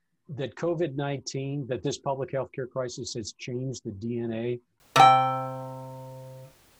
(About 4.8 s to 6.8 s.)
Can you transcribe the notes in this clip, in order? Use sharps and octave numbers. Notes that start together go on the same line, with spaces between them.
C3 G5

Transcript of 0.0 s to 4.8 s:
that COVID nineteen that this public health care crisis has changed the DNA